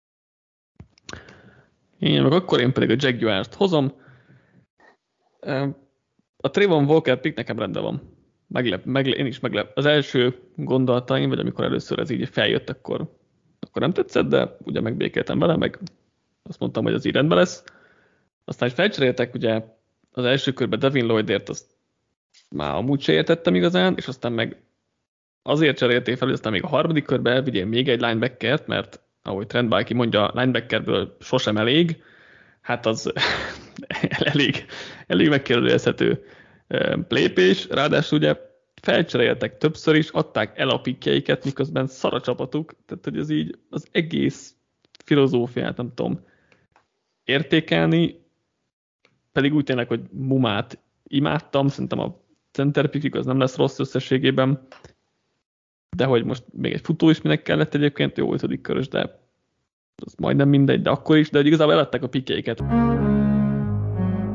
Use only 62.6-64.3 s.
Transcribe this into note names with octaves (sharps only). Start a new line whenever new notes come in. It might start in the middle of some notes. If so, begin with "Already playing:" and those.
Already playing: C#2 C#3
A#3
G#3
G#1 G#2
F#3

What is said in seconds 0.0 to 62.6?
Én meg akkor én pedig a Jaguars-t hozom. A Trayvon Walker pick nekem rendben van. Meglep, meglep, én is meglep. Az első gondolataim, vagy amikor először ez így feljött, akkor, akkor nem tetszett, de ugye megbékéltem vele, meg azt mondtam, hogy az így rendben lesz. Aztán felcseréltek ugye az első körben Devin Lloydért, azt már amúgy se értettem igazán, és aztán meg azért cserélték fel, hogy aztán még a harmadik körben elvigyél még egy linebackert, mert ahogy Trent Bálki mondja, linebackerből sosem elég, hát az elég, elég megkérdezhető lépés, ráadásul ugye felcseréltek többször is, adták el a pikjeiket, miközben szar a csapatuk, tehát hogy ez így az egész filozófiát, nem tudom, értékelni, pedig úgy tényleg, hogy Mumát imádtam, szerintem a center pickük az nem lesz rossz összességében, de hogy most még egy futó is minek kellett egyébként, jó ötödik körös, de az majdnem mindegy, de akkor is, de hogy igazából eladták a pikjeiket,